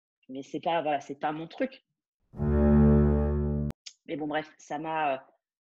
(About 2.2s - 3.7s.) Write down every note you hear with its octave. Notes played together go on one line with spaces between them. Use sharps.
D2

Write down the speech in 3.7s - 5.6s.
Mais bon, bref, ça m'a,